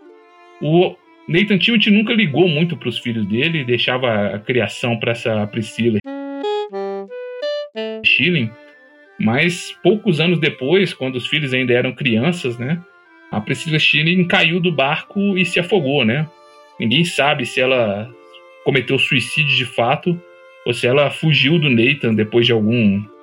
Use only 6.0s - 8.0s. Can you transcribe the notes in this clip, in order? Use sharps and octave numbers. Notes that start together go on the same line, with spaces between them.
C#4
G#4
G3
B4
D5
A3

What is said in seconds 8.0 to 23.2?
Schilling, mas poucos anos depois, quando os filhos ainda eram crianças, né? A Priscila Schilling caiu do barco e se afogou, né? Ninguém sabe se ela cometeu suicídio de fato ou se ela fugiu do Nathan depois de algum